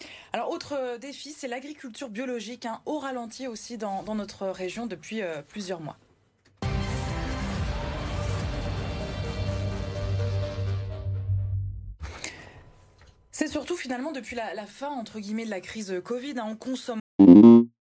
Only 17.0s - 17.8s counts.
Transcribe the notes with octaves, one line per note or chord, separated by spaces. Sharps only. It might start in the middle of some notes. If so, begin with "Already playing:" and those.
G2
F2
G#2
A#2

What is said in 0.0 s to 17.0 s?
Alors autre euh, défi, c'est l'agriculture biologique, hein, au ralenti aussi dans, dans notre région depuis plusieurs mois. C'est surtout finalement depuis la, fin entre guillemets de la crise Covid, hein, on consomme